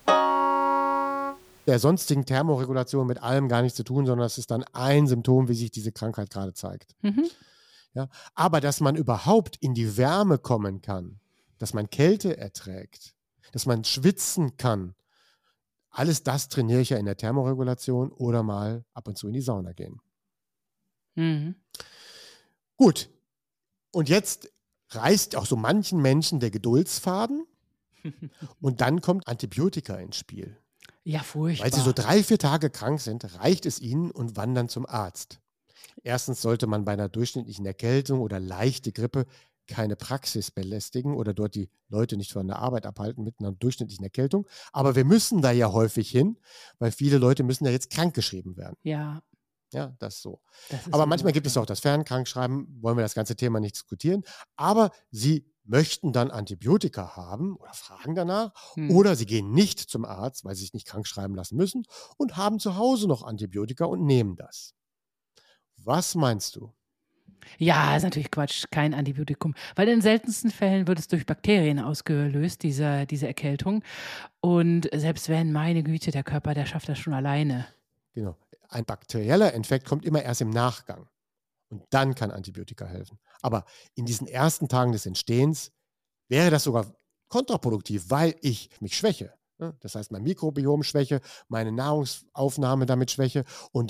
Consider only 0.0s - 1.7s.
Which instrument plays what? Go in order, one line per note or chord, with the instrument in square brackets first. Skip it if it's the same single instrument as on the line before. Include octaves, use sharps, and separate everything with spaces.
[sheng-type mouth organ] C#4 [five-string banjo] F#4 C#5 D#5 [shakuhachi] A#5